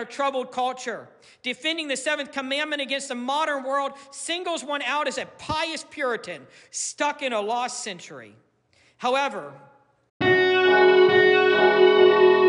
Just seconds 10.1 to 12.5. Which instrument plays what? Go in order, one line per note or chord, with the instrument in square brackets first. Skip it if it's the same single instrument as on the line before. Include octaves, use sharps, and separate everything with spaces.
[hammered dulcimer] F#2 [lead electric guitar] F#4
[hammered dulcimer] C#3 E3 G#3
[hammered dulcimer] F#2 [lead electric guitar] F#4
[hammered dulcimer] C#3 E3 G#3
B2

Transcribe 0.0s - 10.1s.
troubled culture. Defending the seventh commandment against the modern world singles one out as a pious Puritan stuck in a lost century. However,